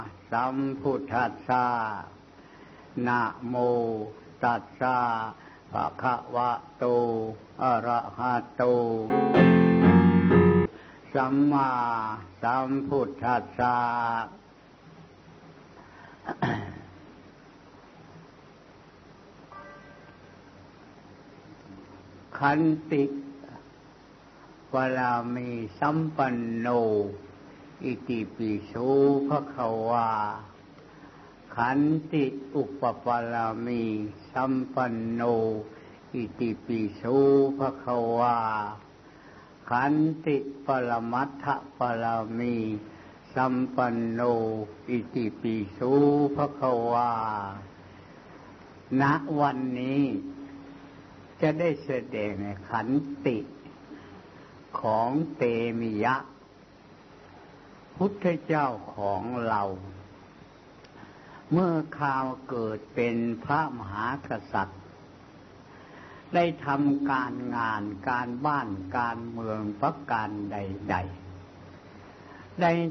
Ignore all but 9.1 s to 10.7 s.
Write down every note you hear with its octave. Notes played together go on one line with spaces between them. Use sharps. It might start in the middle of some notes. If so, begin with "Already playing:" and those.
Already playing: C#3 A3 C4 F#4
C3 F3 A3 C4 F4
F#2 F3 A#3
F#2 C#3 F3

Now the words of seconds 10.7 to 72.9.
สัมมาสัมพุทธัสสะขันติวลามีสัมปันโนอิติปิโสภะคะวาขันติอุปปาลามีสัมปันโนอิติปิโสภะคะวาขันติปรมัตถปาลามีสัมปันโนอิติปิโสภะคะวาณวันนี้จะได้แสดงขันติของเตมิยะพุทธเจ้าของเราเมื่อข่าวเกิดเป็นพระมหากษัตริย์ได้ทำการงานการบ้านการเมืองประการใด ๆ ได้